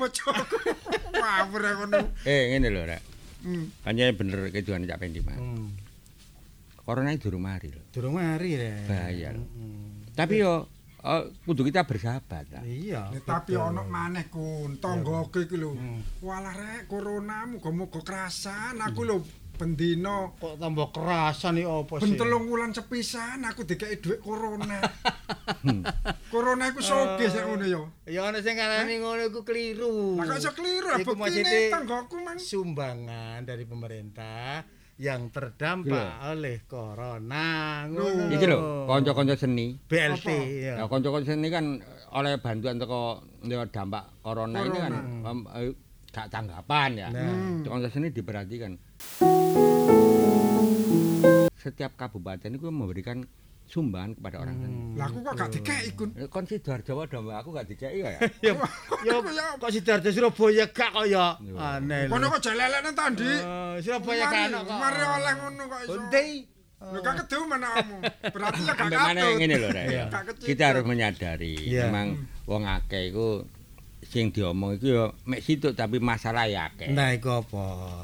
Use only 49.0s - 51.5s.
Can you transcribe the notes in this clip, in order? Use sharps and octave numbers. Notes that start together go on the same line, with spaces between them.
E3 F#4
B3 G#4
A2 A4
G#3
A3
E3
E3 C5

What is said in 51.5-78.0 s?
setiap kabupaten itu memberikan sumbangan kepada orang seni. Lah aku kok gak dikeki kun. Eh, Kon Sidoarjo domba aku gak dikei ya. Ya, ya kok Sidoarjo Surabaya gak kok ya. Yo. Aneh. Kono kok jelelekne ta, Dik? Eh, Surabaya gak ana kok. Mari oleh ngono kok iso. Endi? Lho gak keduman kamu. Berarti ya gak mana katut. ngene lho, Rek. Kita harus menyadari memang wong akeh iku sing diomong iku ya mek situ tapi masalah ya akeh. Nah, iku apa?